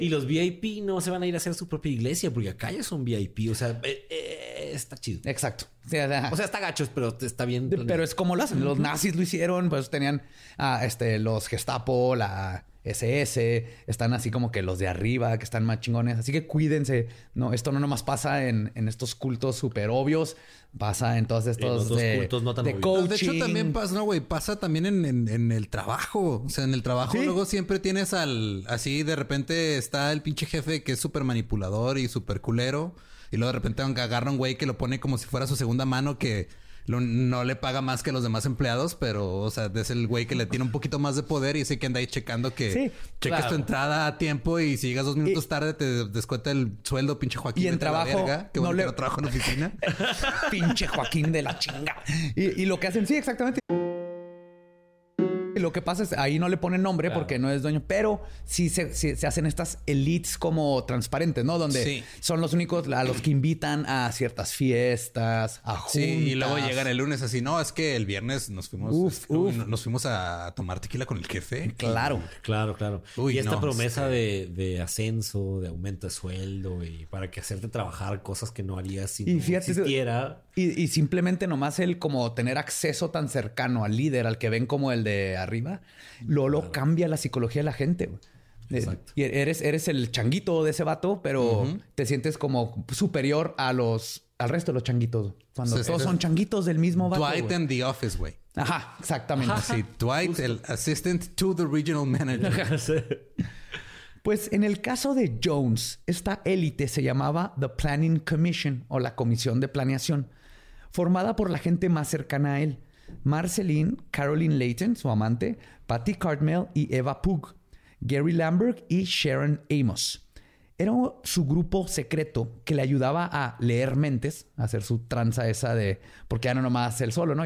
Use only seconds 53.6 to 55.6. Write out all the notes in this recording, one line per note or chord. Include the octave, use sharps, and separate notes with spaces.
F3
F#3